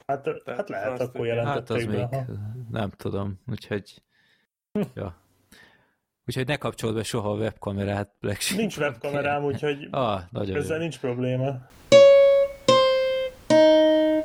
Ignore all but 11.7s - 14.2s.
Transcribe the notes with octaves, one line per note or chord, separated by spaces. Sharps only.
C#5
C5
D#4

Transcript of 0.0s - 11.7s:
hát, hát lehet, azt akkor igen. Hát az jelentették még be. aha. nem tudom, úgyhogy ja. Úgyhogy ne kapcsold be soha a webkamerát Black Sheep. Nincs webkamerám, úgyhogy Ah, nagyon ezzel jó. nincs probléma.